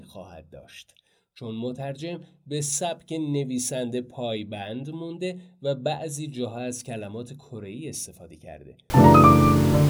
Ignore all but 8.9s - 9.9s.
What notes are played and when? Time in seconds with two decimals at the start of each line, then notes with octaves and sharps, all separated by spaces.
8.94 F#2 C#3 E3 A3 D4 A5
9.04 A#5
9.14 D#6
9.24 D6
9.74 D3